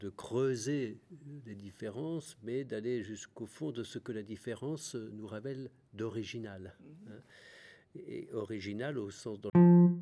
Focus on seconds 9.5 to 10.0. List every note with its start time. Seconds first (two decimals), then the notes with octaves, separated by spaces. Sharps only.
9.55 F3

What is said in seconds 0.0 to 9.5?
de creuser les différences, mais d'aller jusqu'au fond de ce que la différence nous révèle d'original. Hein. Et original au sens, dans